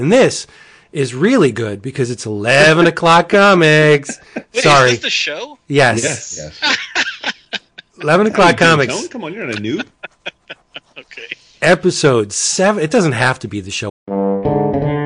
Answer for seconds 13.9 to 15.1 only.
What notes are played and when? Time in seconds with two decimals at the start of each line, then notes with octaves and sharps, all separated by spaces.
14.08 G2
14.44 G#2 D3
14.73 C#3
14.82 D3